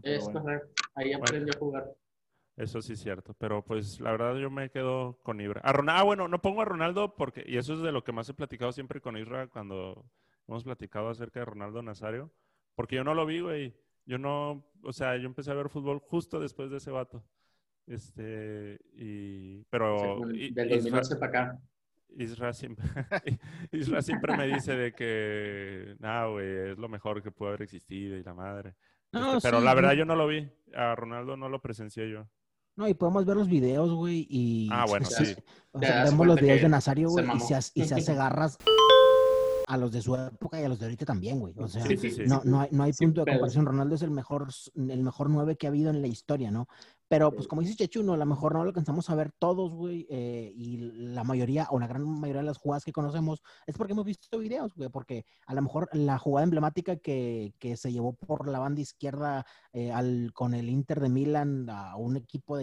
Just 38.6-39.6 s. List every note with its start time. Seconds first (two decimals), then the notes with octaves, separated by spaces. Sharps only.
38.67 A4
38.78 C6
38.90 C5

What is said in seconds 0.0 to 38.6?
pero Es bueno. correcto, ahí aprendió a jugar. Eso sí es cierto, pero pues la verdad yo me quedo con Ibra. A Ronaldo, ah, bueno, no pongo a Ronaldo porque, y eso es de lo que más he platicado siempre con Isra cuando hemos platicado acerca de Ronaldo Nazario, porque yo no lo vi, güey. Yo no, o sea, yo empecé a ver fútbol justo después de ese vato. Este, y, pero O sea, del Isra- 2011 para acá. Isra siempre, Isra siempre me dice de que, nada, güey, es lo mejor que puede haber existido y la madre. No, Este, pero sí, la verdad yo no lo vi. A Ronaldo no lo presencié yo. No, y podemos ver los videos, güey, y... Ah, bueno, o sea, sí. O sea, vemos los videos de Nazario, güey, y se, hace, y se hace garras